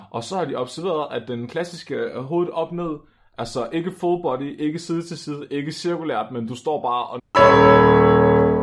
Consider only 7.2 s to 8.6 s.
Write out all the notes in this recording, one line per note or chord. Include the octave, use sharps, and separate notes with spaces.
D#1 C#5 B5 E6